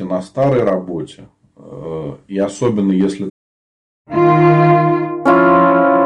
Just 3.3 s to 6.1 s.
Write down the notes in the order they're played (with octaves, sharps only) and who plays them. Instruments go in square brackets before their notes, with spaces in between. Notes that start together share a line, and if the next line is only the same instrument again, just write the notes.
[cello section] D#3 F4
[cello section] F3 [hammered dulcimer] C#4 E4 F4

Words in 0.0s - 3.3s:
на старой работе, э, и особенно если